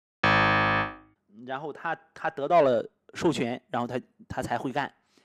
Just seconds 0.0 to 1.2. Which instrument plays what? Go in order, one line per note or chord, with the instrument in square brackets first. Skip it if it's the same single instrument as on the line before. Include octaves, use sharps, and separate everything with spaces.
[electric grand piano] G#1